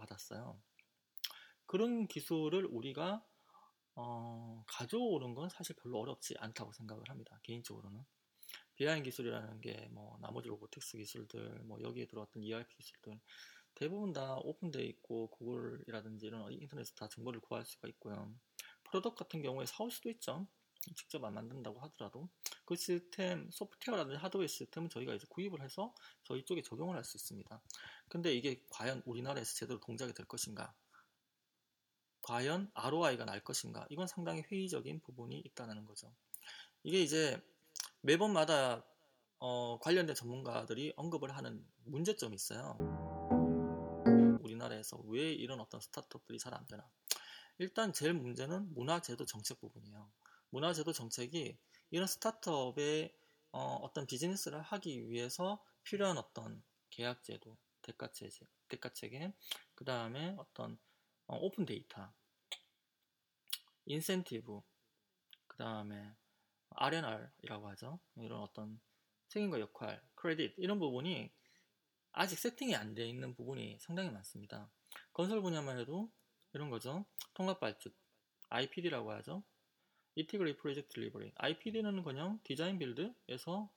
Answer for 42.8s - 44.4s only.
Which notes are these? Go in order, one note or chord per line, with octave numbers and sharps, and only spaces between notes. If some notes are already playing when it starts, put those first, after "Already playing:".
Already playing: E2 D#3 G#3 B3
E2 D#3 G#3 B3
A#2 G#3 A#3 C#4 F#4 A#4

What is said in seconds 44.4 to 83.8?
우리나라에서 왜 이런 어떤 스타트업들이 잘안 되나. 일단 제일 문제는 문화제도 정책 부분이에요. 문화제도 정책이 이런 스타트업의 어, 떤 비즈니스를 하기 위해서 필요한 어떤 계약제도, 대가체제, 대가체계, 그 다음에 어떤 어, open data, 인센티브, 그 다음에 R&R이라고 하죠. 이런 어떤 책임과 역할, 크레딧 이런 부분이 아직 세팅이 안 되어 있는 부분이 상당히 많습니다. 건설 분야만 해도 이런 거죠. 통합 발주, IPD라고 하죠. Integrate Project Delivery. IPD는 그냥 design build에서